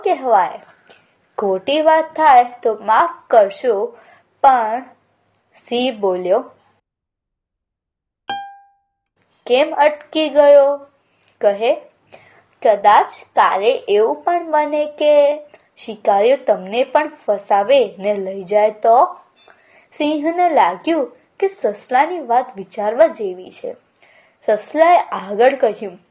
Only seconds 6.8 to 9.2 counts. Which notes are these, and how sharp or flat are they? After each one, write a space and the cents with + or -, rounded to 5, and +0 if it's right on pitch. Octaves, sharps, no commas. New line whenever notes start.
G5 +30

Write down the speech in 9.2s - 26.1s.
કેમ અટકી ગયો? કહે કદાચ કાલે એવું પણ બને કે શિકારીઓ તમને પણ ફસાવે ને લઈ જાય તો? સિંહને લાગ્યું કે સસલાની વાત વિચારવા જેવી છે. સસલાએ આગળ કહ્યું,